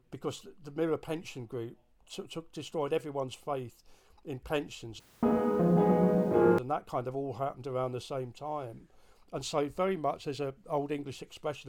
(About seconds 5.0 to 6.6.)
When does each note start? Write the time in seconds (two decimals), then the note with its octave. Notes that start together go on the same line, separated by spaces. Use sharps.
5.23 G#3 A#3 B3 D#4 G#4
5.59 F3
5.77 F#3 G#3 B3 D#4 G#4
5.90 F#3
6.03 F#3
6.18 F#3
6.30 G#2 F3 F#3 A#3 F4 G#4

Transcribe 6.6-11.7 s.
and that kind of all happened around the same time. And so, very much there's an old English expression